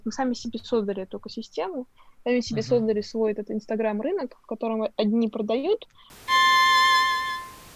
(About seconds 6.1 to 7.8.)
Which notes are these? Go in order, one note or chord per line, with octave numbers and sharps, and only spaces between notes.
C6 A6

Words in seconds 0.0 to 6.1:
Мы сами себе создали эту экосистему, Сами себе uh-huh. создали свой этот Инстаграм-рынок, в котором одни продают